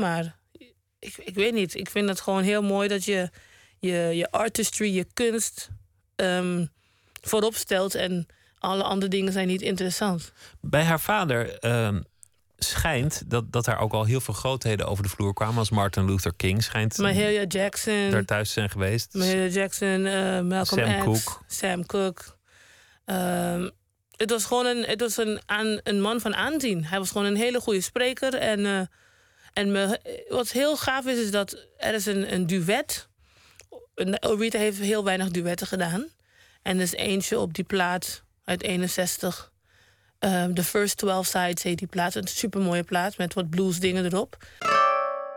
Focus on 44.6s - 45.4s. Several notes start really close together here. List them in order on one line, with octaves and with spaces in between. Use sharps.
F5 E5 D5 C#5 G5